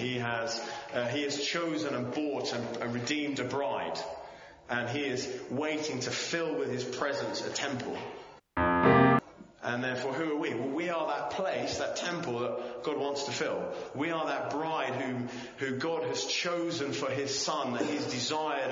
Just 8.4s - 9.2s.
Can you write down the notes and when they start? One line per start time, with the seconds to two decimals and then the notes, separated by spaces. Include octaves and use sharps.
8.57 F2
8.83 C3 A#3 G4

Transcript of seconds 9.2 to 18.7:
And therefore, who are we? Well, we are that place, that temple that God wants to fill. We are that bride whom, who God has chosen for His Son, that He's desired